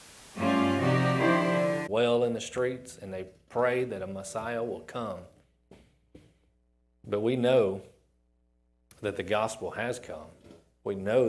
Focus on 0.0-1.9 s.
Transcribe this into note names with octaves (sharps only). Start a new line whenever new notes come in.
G2 F#3 A3 C#4 F4 G4
C3 F3 D#4 F#4 G4 D5
D#3 F3 D4 E4 G4 C5
D3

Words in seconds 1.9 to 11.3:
wail in the streets and they pray that a Messiah will come. But we know that the gospel has come. We know